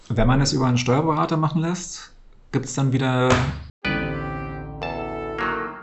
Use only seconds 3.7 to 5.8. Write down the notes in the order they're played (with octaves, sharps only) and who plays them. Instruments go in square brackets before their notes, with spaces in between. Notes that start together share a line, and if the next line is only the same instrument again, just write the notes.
[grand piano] A1 D2 [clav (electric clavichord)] B3 B4 D5 [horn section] C4 G4
[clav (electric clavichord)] E2 A5 [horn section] E4 F#4 A4
[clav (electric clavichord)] D#3 F#3 A#3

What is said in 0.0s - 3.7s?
Wenn man es über einen Steuerberater machen lässt, gibt es dann wieder